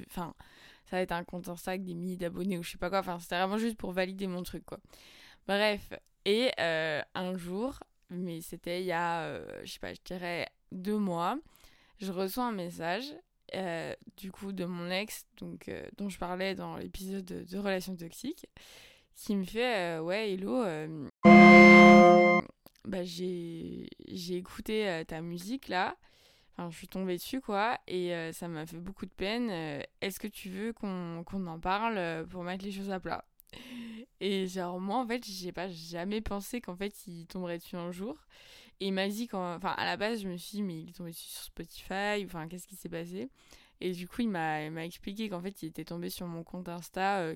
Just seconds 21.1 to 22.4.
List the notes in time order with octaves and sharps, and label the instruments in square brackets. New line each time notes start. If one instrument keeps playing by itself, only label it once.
[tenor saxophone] F3 [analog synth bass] G#3 [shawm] C6